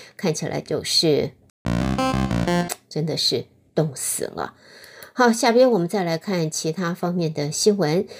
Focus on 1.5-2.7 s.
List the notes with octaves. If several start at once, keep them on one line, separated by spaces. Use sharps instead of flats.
A#1
C2
C4
C2
A#1
F3